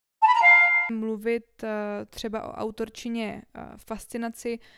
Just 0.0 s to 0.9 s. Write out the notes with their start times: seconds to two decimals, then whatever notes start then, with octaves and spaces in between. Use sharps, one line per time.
0.22 A5
0.28 B5
0.35 A#5
0.42 F5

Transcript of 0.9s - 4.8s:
mluvit uh, třeba o autorčině uh, fascinaci